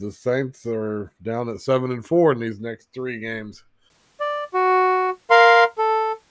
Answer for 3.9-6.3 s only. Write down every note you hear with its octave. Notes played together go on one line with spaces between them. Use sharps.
D5
F#4
A#4 F5 C6
A4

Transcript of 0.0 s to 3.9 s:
The Saints are down at seven and four in these next three games.